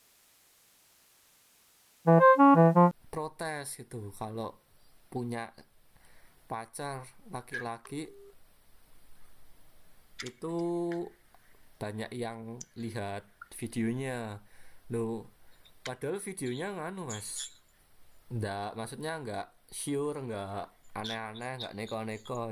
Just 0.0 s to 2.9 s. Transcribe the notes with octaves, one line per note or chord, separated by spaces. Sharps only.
E3
C5
C#4
E3
F3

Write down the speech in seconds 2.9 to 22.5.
protes gitu. Kalau punya pacar laki-laki itu banyak yang lihat videonya. Lo padahal videonya nganu mas. Ndak maksudnya nggak sure nggak aneh-aneh nggak neko-neko.